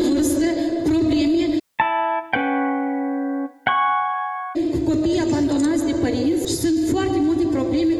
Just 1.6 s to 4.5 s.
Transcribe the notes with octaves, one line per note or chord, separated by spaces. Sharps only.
E4 A5
C#4 B4 F#5 G5
F#5 G#5 C#6